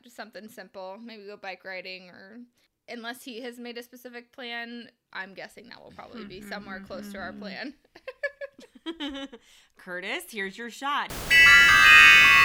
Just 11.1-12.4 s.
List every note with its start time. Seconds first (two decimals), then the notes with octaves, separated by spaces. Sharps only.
11.30 G#6 B6 C#7 D7 E7 F#7
11.46 D6 F6 G#6 A6
11.68 D6 D#6 G6 G#6 C7 E7
11.82 G#6 A#6 C7 D#7 E7 F#7
11.97 G#6 C#7 F7
12.24 C#6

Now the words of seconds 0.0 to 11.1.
Just something simple. Maybe go bike riding, or unless he has made a specific plan, I'm guessing that will probably be somewhere close to our plan. Curtis, here's your shot.